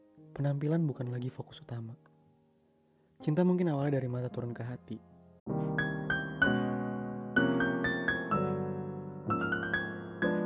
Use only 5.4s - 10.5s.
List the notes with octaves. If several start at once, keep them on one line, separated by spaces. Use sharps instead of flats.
C2 C3 D#3 G3 A#3
G#6
G6
B2 G#3 C#4 F#6
C3 F3 A#3 C#4 F#6
G6
A6
G#6
G2 D3 F#3 B3 E6
G#2 F3 A#3 C#4 E6
F6
F#6
G6
G#6
F3 G#3 B3 D4 G#6